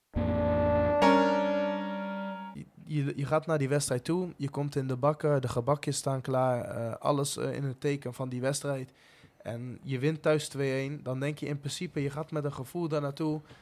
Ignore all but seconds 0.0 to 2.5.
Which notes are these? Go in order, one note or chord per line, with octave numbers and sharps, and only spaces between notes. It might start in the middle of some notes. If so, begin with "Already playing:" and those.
A1 F2 A#3 D4
G3 C#4 A#4